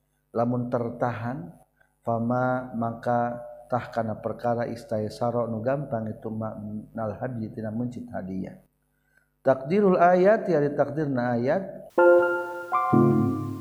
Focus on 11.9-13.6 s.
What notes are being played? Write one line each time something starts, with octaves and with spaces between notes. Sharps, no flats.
F4 C5 A5 F6
F6
F#5 C6 D6
A2 C#3 A3 C4 D#4 F4
G#2